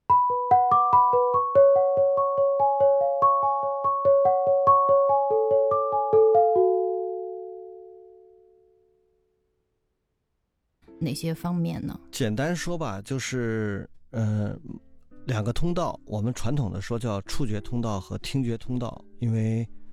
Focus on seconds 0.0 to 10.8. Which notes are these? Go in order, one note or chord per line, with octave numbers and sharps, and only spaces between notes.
B5
B4
F#5
D6
B5
B4
C#6
C#5
F#5
C#5
C#6
C#5
G#5
C#5
F5
C#6
G#5
C#5
C#6
C#5
F#5
C#5
C#6
C#5
G#5
A4
C#5
D6
G#5
A4
F5
F#4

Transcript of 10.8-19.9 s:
哪些方面呢？简单说吧，就是，呃，两个通道，我们传统的说叫触觉通道和听觉通道，因为，